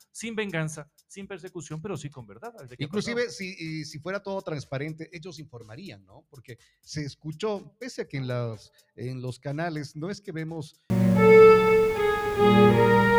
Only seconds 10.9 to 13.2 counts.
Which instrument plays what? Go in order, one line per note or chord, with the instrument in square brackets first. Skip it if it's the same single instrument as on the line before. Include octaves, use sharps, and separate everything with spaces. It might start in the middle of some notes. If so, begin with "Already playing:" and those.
Already playing: [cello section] A#2 F#3
A4
G#4
A#2 G3 G#4
A#4